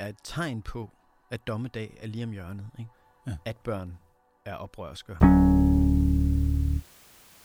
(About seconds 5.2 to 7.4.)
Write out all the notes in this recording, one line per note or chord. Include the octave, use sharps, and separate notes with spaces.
D1 F#3 C#4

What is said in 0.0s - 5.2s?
er et tegn på, at dommedag er lige om hjørnet. Ikke? Ja. At børn er oprørske